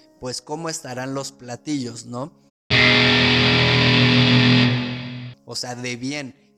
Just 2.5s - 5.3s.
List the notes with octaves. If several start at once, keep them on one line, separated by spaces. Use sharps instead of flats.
B2 G#3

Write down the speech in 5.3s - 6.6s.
O sea, de bien.